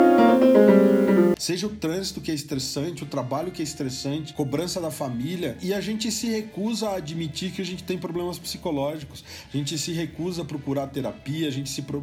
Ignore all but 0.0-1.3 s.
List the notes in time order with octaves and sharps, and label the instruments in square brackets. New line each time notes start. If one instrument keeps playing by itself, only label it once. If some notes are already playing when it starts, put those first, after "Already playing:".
Already playing: [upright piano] C4 C#4 D#4 F4
A#3
C4
C4
G#3
G3
G3
F3